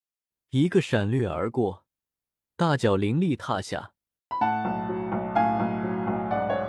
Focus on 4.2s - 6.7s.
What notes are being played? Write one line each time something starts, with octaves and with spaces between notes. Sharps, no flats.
B5
A2 F#5 A5
B1
F#3
B1
A2 F5 G#5
B1
F#3
B1
G#2 D5 F#5
C#5